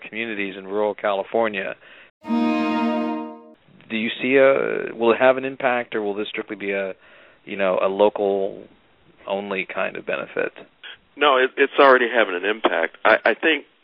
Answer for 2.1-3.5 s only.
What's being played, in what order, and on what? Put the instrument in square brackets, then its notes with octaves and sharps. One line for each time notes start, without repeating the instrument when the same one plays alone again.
[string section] A#3 D#4 F4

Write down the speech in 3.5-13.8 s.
do you see a will it have an impact or will this strictly be a you know a local only kind of benefit? No it, it's already having an impact. I, I think